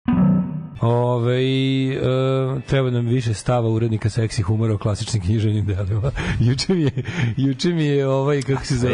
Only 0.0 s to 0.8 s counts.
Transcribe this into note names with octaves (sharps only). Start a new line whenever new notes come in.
D#3 F3 F#3 B3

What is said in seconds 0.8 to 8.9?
Ove, e, treba nam više stava urednika seksi humora o klasičnim književnim delima. juče mi je, juče mi je ovaj, kako se zove...